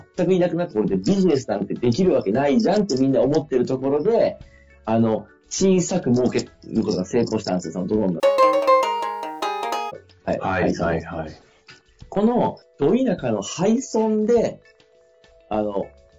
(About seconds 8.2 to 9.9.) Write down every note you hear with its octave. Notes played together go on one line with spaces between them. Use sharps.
G#3 C#5
D#3 C5
C#5
D#3
C5
G#3 A#4
G#3
D#3
G3 G#4
A#3
G#4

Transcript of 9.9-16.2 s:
はいはいはいはい。この、ど田舎の廃村で、あの、